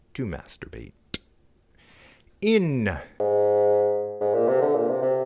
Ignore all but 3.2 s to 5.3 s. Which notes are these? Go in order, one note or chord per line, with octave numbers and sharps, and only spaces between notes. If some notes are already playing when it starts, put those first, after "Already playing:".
Already playing: G#2
G#2
A#2
C3
D3
A#2
C3
C3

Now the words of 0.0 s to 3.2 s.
to masturbate. In